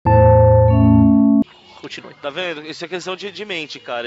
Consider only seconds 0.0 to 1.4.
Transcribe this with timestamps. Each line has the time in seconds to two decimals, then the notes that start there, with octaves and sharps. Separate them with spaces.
0.05 E2 A2 C5 A5
0.68 A3 C#4 E5